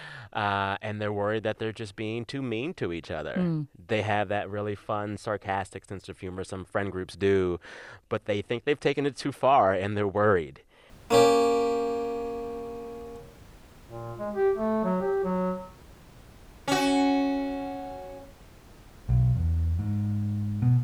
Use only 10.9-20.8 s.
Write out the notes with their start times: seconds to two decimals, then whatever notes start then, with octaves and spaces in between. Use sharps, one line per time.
11.11 A#3 C#4 G4
13.87 A#2
14.19 G#3
14.34 G4
14.56 A3
14.84 F#3
15.01 G4
15.24 F#3
16.68 C#4 F#4
19.09 B1
19.36 E2
19.79 G#2
20.62 B2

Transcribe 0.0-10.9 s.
uh, and they're worried that they're just being too mean to each other. They have that really fun, sarcastic sense of humor. Some friend groups do, but they think they've taken it too far, and they're worried.